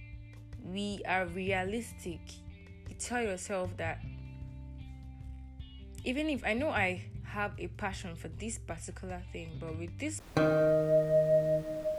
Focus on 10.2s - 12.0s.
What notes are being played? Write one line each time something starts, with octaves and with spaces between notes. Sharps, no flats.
D#3 D#5